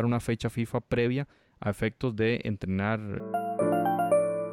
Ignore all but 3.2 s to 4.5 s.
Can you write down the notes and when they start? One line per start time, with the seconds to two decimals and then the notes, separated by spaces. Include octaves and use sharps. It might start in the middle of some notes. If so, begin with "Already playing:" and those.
Already playing: A2 G3
3.34 F5
3.59 A2 F3 D4 D5
3.72 F5
3.85 G5
3.99 F5
4.12 D5